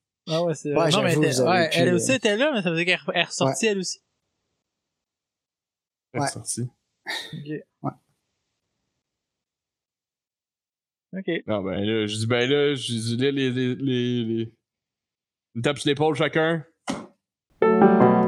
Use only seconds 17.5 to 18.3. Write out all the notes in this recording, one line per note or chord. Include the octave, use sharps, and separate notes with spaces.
F#3 A3 A4
G3
B2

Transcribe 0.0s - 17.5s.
Ah ouais, c'est Ouais, non, mais elle, ouais, pu, elle euh, aussi était là, mais ça veut dire qu'elle elle est ressortie elle aussi. Ouais. sorti. Ok. Ouais. Ok. Non, ben là, je dis, ben là, je dis, là, les, les, les, les... Une tape sur l'épaule chacun.